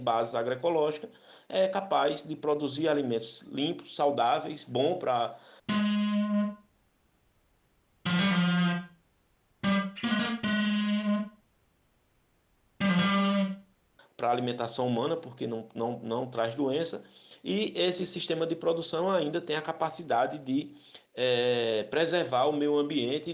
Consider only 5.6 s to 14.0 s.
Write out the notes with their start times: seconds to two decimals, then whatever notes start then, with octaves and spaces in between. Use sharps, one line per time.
5.69 G#3
8.06 F3
8.19 G3
8.31 F3
9.64 G3
10.04 A#3
10.11 G#3
10.19 A#3
10.44 G#3
12.81 G3
12.90 F3
12.99 G3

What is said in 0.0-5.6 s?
bases agroecológicas é capaz de produzir alimentos limpos, saudáveis, bom para